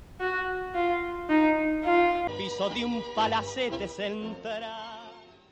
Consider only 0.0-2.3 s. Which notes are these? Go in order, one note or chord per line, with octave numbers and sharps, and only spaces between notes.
F#4
F4
D#4
F4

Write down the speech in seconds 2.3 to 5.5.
piso de un palacete central.